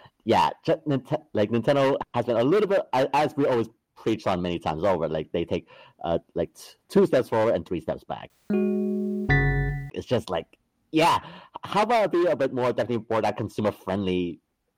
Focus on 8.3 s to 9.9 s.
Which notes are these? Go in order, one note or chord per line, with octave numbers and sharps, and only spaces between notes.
G#3 F#4
G1 C#3 F#5 A6 B6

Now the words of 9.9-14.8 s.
It's just like, yeah, how about be a bit more definitely more that consumer friendly